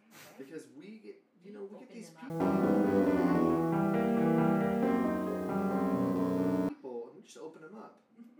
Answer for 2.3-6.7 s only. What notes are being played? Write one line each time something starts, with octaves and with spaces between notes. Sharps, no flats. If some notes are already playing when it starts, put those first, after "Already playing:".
Already playing: E3
F#2 G3
G#2 B3
G2 B3
F#2
D4
F2
F#4
E2
E3
G3
A#3
E3
G3
A#3
F#2 C4
D#4
G#4
G3
C4
B2
F#2 A3
D4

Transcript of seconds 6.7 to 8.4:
people and we just open them up.